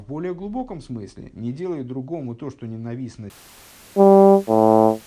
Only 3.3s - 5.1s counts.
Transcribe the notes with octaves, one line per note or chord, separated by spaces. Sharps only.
G3
A2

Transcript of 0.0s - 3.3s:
в более глубоком смысле, не делай другому то, что ненавистно